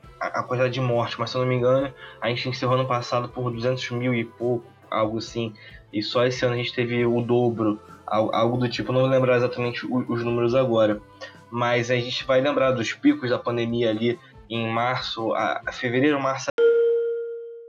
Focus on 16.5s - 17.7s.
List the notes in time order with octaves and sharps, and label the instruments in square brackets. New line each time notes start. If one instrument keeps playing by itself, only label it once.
[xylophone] A#4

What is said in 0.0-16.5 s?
a quantidade de mortes, mas se eu não me engano, a gente encerrou ano passado por 200 mil e pouco, algo assim. E só esse ano a gente teve o dobro, algo do tipo. Eu não vou lembrar exatamente os números agora. Mas a gente vai lembrar dos picos da pandemia ali em março, a, fevereiro, março,